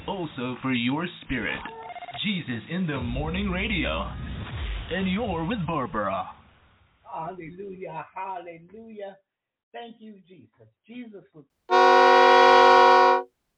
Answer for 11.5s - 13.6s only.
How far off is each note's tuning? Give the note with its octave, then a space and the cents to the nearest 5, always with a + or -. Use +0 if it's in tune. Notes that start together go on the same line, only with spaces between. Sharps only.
C4 +0 F#4 +0 A#4 +45